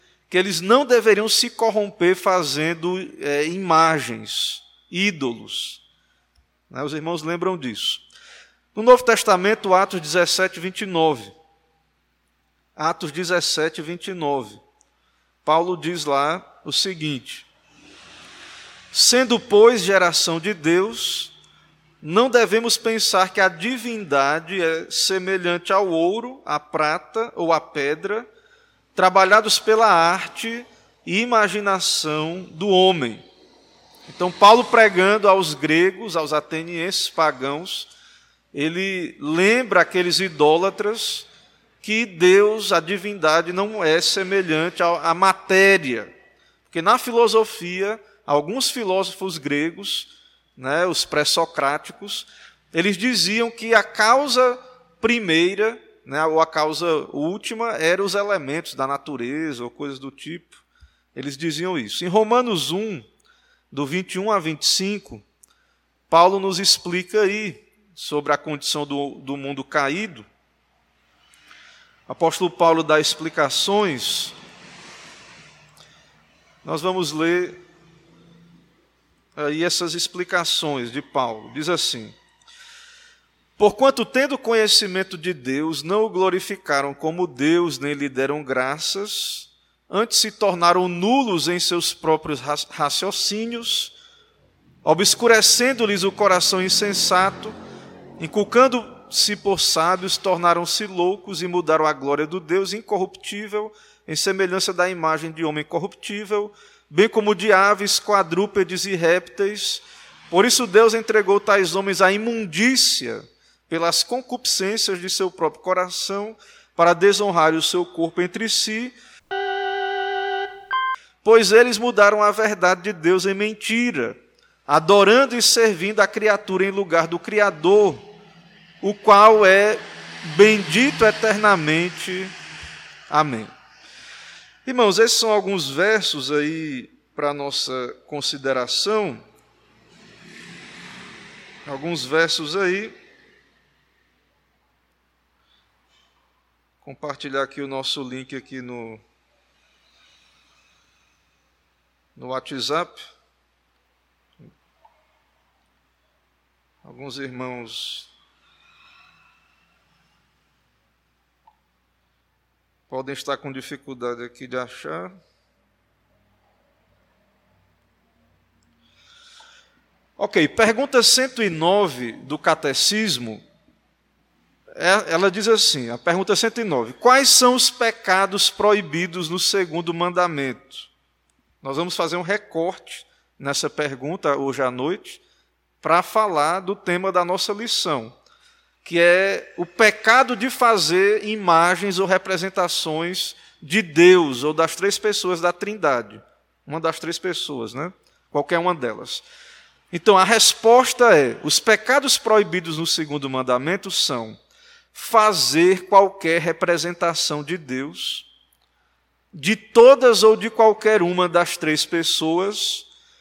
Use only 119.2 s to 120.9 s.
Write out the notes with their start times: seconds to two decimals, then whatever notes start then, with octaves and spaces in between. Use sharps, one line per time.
119.31 G4 F#5
120.71 C6 G6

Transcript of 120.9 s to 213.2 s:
pois eles mudaram a verdade de Deus em mentira, adorando e servindo a criatura em lugar do Criador, o qual é bendito eternamente. Amém. Irmãos, esses são alguns versos aí para nossa consideração. Alguns versos aí. Compartilhar aqui o nosso link aqui no no WhatsApp. Alguns irmãos podem estar com dificuldade aqui de achar. Ok, pergunta 109 do Catecismo, é, ela diz assim: a pergunta 109: Quais são os pecados proibidos no segundo mandamento? Nós vamos fazer um recorte nessa pergunta hoje à noite para falar do tema da nossa lição que é o pecado de fazer imagens ou representações de Deus ou das três pessoas da Trindade. Uma das três pessoas, né? Qualquer uma delas. Então a resposta é: os pecados proibidos no segundo mandamento são fazer qualquer representação de Deus, de todas ou de qualquer uma das três pessoas,